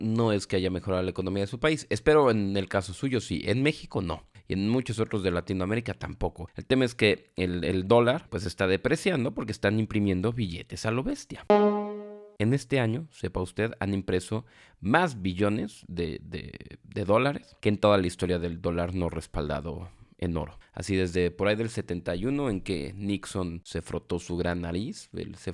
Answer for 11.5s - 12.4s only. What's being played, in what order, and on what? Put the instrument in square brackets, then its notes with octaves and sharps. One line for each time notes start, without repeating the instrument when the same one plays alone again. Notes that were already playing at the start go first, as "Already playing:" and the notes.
Already playing: [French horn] G#3